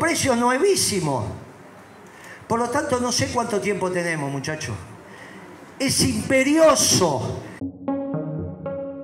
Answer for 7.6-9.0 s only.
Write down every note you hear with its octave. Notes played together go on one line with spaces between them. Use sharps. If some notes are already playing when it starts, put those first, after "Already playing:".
F#2
C#4
D#3
F#2
C#4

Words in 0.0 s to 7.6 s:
precios nuevísimos. Por lo tanto, no sé cuánto tiempo tenemos, muchachos. Es imperioso